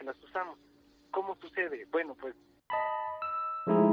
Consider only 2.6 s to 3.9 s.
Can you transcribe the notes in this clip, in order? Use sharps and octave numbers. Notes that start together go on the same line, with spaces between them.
D#5 A5 B5
E6
F3 G#3 A3 D#4 E4 G#4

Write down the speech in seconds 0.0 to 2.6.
las usamos. ¿Cómo sucede? Bueno, pues